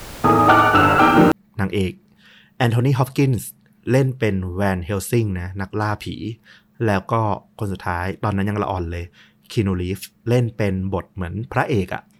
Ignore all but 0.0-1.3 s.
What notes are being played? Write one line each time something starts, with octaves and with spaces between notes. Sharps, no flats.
E2 A2 D#3 G#5 D#6
D#5 F#5 A5 D6 F6 F#6
G1 G2 E6 F7
E2 D#4 G5 D6 F6
D#3 F3 G3 D4 D#4